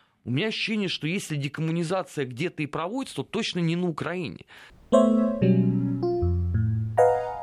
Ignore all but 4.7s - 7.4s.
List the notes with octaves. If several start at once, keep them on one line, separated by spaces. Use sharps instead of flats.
A3 B3 C5 C#5 E5
B2 F#3 G3 C#4
F4
F2
A2
B4 D#5 F5 F#5 G#5 A#5